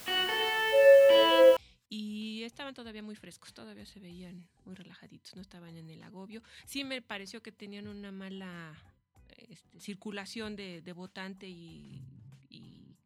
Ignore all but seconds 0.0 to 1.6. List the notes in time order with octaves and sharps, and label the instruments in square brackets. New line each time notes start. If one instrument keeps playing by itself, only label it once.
[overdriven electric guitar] F#4
A4
[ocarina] C#5
[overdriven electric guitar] E4
[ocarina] C5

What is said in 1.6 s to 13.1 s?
y estaban todavía muy frescos, todavía se veían muy relajaditos, no estaban en el agobio. Sí me pareció que tenían una mala este, circulación de, votante y,